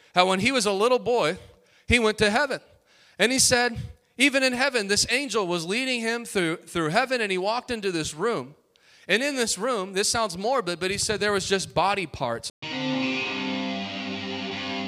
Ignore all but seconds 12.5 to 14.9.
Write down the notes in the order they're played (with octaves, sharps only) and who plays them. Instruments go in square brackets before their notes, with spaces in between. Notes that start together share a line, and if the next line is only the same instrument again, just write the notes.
[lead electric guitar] D#3
[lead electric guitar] D3 [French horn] C4
[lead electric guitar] A#2
C3
G#2
[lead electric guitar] G2 [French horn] C4
[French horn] C4
C4
[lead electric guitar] G2 [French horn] C4